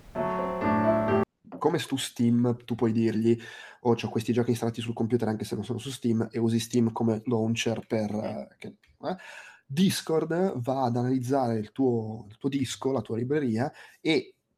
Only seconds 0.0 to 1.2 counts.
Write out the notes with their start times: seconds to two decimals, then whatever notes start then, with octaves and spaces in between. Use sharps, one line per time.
0.15 F#3 A3
0.38 C4
0.61 A2 D4
0.84 E4
1.07 A2 G4